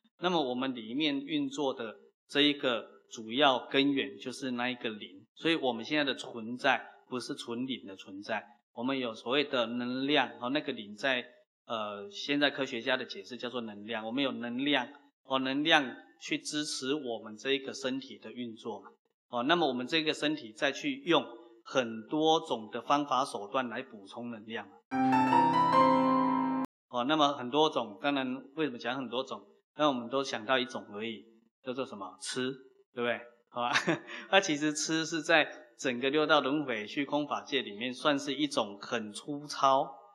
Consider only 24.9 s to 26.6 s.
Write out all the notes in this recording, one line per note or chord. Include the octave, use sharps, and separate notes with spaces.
C3 G5
A5
A5
E3 A#5
B5
C4 C6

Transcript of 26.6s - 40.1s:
哦，那么很多种，当然为什么讲很多种？那我们都想到一种而已，叫做什么？吃，对不对？好吧，那其实吃是在整个六道轮回虚空法界里面算是一种很粗糙，